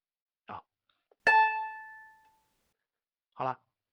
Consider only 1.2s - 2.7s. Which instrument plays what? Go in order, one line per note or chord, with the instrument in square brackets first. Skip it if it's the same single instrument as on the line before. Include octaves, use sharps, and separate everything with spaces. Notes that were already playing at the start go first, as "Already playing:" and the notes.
[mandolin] A5